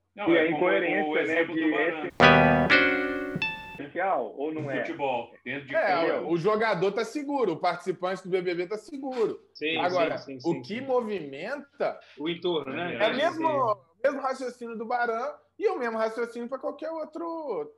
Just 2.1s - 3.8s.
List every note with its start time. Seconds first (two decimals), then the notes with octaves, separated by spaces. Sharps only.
2.20 D#2 B2 G3 B3 G4 G#5
2.70 C#4 D4 F#4 C5
3.42 A5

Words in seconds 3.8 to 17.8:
essencial ou não é? Futebol. Dentro de é, o jogador tá seguro, o participante do BBB tá seguro. Sim, Agora, sim, sim, o que movimenta... O entorno, né? É, mesmo, o mesmo raciocínio do Baran e o mesmo raciocínio para qualquer outro...